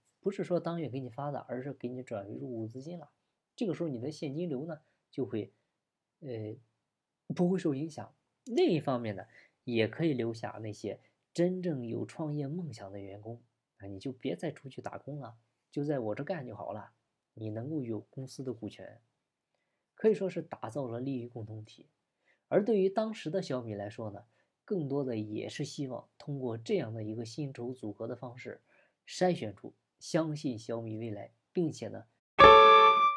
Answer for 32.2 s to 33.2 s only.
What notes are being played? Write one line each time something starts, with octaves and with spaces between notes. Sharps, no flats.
A4 C#5 D6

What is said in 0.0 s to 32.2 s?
不是说当月给你发的，而是给你转入股资金了，这个时候你的现金流呢就会，呃，不会受影响。另一方面呢，也可以留下那些真正有创业梦想的员工。啊，你就别再出去打工了，就在我这干就好了。你能够有公司的股权，可以说是打造了利益共同体。而对于当时的小米来说呢，更多的也是希望通过这样的一个薪酬组合的方式，筛选出相信小米未来，并且呢